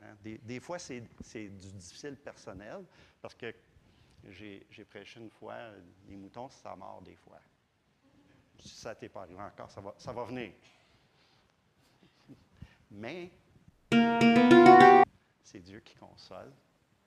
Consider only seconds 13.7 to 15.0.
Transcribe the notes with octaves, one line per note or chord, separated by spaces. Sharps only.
A#3
A#3
B3
F4
F#4
G4